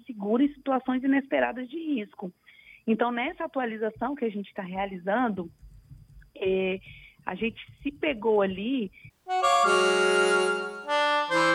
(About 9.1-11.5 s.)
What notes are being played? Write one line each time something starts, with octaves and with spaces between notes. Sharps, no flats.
F#4
C#5 F5 D6
F#3 G#3 F6
D4
E3 C5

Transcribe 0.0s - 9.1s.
segura em situações inesperadas de risco. Então, nessa atualização que a gente está realizando, é, a gente se pegou ali